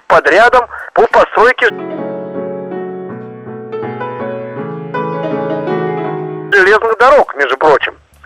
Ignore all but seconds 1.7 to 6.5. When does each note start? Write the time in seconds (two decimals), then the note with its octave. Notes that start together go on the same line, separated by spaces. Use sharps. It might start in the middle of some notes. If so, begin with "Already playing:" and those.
Already playing: C#3 F#3 A3 F#4
1.78 E4
1.90 D#4
1.97 C#3 F#3 A3 C#4
2.34 C#3 F#3 A3 C#4
2.71 C#3 F#3 A3 F#4
3.09 B2 A3
3.46 B2 A3
3.72 A4
3.82 B2 A3 G#4
4.00 B4
4.19 B2 A3 C#5
4.56 C#3 E3 A3
4.94 C#3 E3 A3 B4
5.12 C#4
5.23 D#4
5.30 C#3 E3 A3 C#4
5.50 D#4
5.67 C#3 E3 A3 F#4
5.78 F#4
5.87 G#4
5.97 E4
6.04 D#3 G#3 F#4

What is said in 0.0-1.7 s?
подрядом по постройке